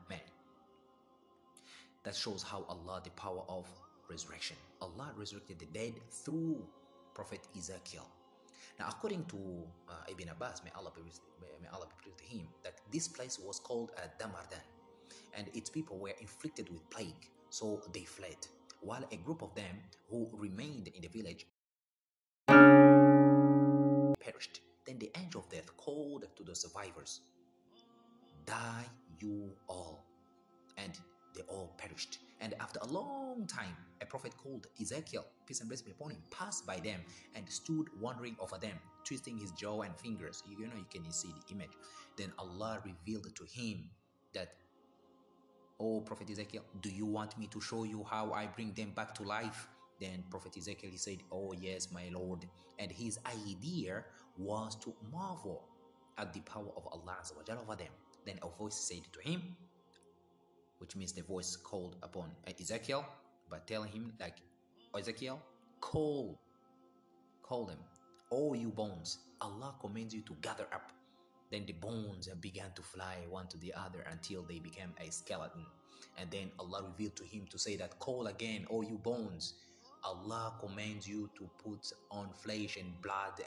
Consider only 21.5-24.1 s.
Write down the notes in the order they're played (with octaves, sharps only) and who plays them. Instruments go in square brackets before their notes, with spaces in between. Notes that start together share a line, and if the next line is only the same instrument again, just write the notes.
[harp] C#3 D4 F6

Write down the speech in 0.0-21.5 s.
man. That shows how Allah, the power of resurrection. Allah resurrected the dead through Prophet Ezekiel. Now, according to uh, Ibn Abbas, may Allah, be, may Allah be pleased with him, that this place was called uh, Damardan, and its people were inflicted with plague, so they fled while a group of them who remained in the village